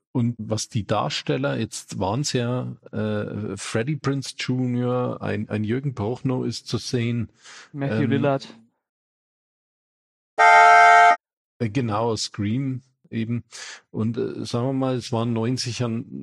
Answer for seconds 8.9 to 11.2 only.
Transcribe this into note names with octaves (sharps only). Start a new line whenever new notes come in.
A4 D#5 F5 G5